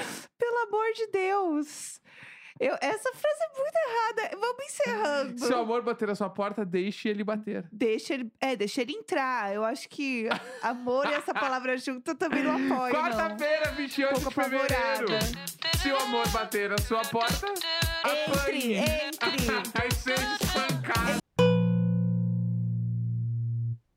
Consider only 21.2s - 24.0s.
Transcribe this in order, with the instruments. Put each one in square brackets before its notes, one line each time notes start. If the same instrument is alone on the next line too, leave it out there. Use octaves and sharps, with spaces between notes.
[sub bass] A#2 [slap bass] F3 [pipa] B4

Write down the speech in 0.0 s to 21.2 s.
Pelo amor de Deus! Eu, essa frase é muito errada. Vamos encerrando. Se o amor bater na sua porta, deixe ele bater. Deixa ele, é, deixa ele entrar. Eu acho que amor e essa palavra junto também não apoio, não. Quarta-feira, 28 Pouco de fevereiro. apavorada. Se o amor bater na sua porta, apanhe. entre. Aí seja espancado.